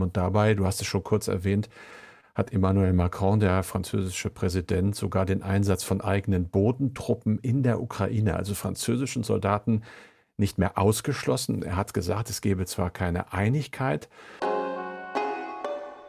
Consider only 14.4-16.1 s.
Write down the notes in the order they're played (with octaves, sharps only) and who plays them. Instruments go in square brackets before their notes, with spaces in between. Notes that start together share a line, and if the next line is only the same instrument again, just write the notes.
[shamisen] F#3 G#3 C#4 [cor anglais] C5
[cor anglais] F#4
[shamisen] E4 F4 G#4
D5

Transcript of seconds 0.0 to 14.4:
Und dabei, du hast es schon kurz erwähnt, hat Emmanuel Macron, der französische Präsident, sogar den Einsatz von eigenen Bodentruppen in der Ukraine, also französischen Soldaten, nicht mehr ausgeschlossen. Er hat gesagt, es gebe zwar keine Einigkeit,